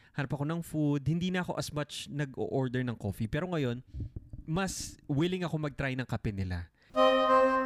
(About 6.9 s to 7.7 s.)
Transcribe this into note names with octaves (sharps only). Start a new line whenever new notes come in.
C4 D#5
C4
C4 C5
C4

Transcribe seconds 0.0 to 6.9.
hanap ako ng food, hindi na ako as much nag-order ng coffee. Pero ngayon, mas willing ako mag-try ng kape nila.